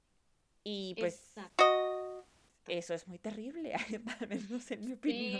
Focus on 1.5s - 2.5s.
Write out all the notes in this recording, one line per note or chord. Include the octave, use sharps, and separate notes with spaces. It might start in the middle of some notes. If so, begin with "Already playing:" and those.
F#4 D#5